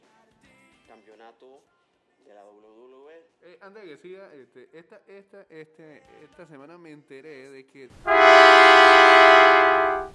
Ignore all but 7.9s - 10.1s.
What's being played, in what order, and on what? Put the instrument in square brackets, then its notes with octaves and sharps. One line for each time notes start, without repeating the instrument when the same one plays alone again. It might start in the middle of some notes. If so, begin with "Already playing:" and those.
[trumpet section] E4 F4 G4 G#4 E5 F#5